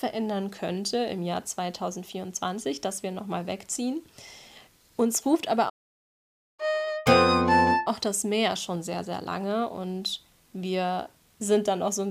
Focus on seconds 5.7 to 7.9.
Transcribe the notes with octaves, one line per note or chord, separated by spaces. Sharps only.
D#5
F2 B3 C4 D#6
A5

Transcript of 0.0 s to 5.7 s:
verändern könnte im Jahr 2024, dass wir nochmal wegziehen. Uns ruft aber